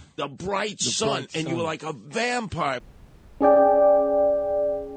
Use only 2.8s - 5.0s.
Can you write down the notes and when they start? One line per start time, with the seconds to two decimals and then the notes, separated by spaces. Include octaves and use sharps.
3.41 C#4 G#4 D5 G5